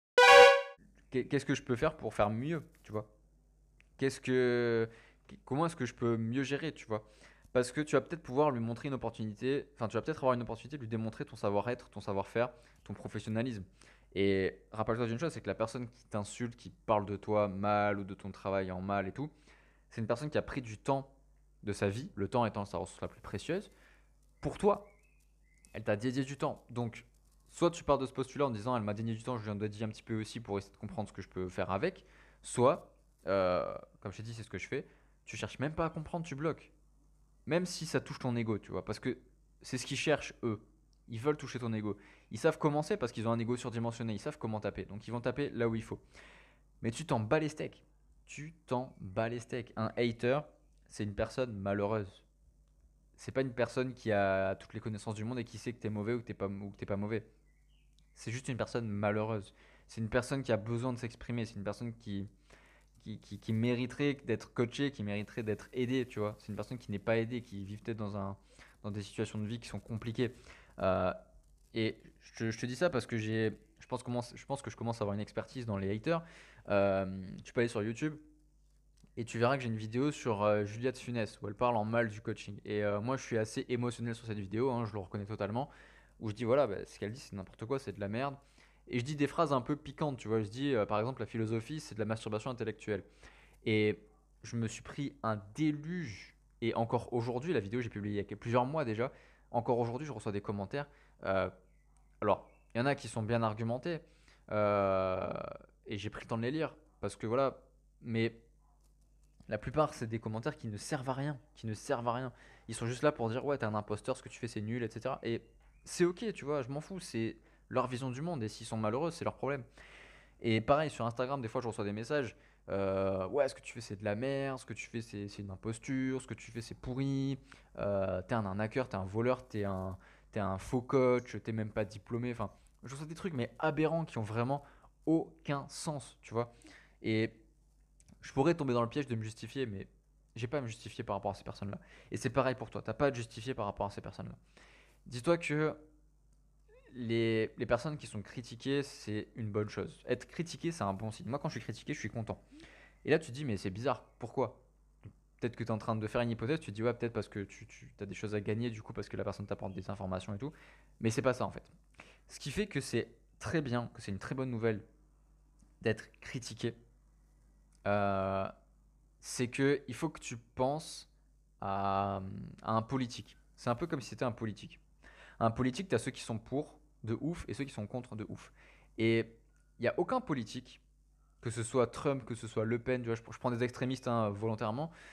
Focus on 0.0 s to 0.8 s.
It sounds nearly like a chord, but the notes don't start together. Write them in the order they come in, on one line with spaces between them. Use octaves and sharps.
B4 G5 C#5